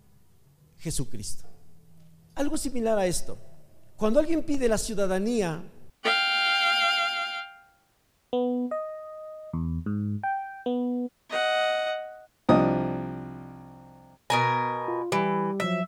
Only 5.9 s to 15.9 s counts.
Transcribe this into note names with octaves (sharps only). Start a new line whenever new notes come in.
F5 G5
B3
D#5
E2
G#2
G5
B3
D#5 F#5
C2 F3 D4 D#5 D#6
B2 A#4 G#5 B5 A#6
F4
E3 G3 G4
F3 F#3 E5 B6